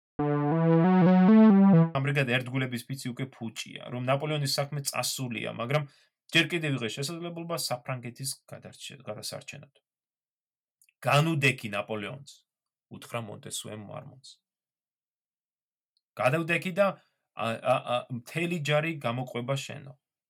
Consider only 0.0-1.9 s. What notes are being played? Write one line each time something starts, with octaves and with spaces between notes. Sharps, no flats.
D3
E3
F#3
E3
F#3
A3
G3
E3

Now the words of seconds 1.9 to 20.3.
ამრიგად ერთგულების ფიცი უკვე ფუჭია, რომ ნაპოლეონის საქმე წასულია, მაგრამ ჯერ კიდევ იღეს შესაძლებლობა საფრანგეთის გადასარჩენად. განუდეკი ნაპოლეონს უთხრა მონტესუემ მარმონს. გადავდექი და მთელი ჯარი გამოყვება შენო.